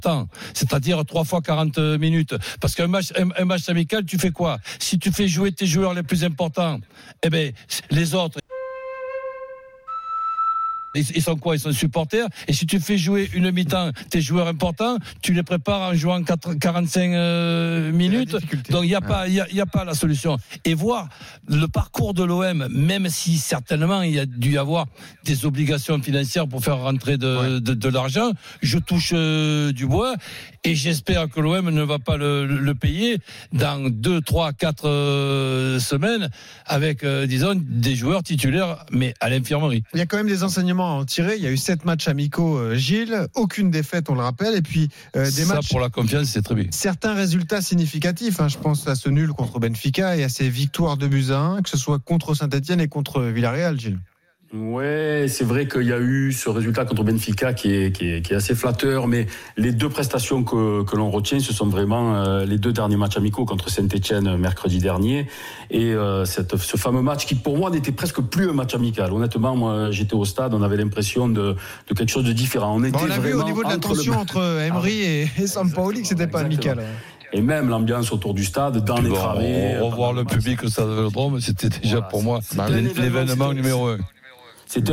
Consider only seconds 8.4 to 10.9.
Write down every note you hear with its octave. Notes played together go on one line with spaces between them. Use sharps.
C5
E6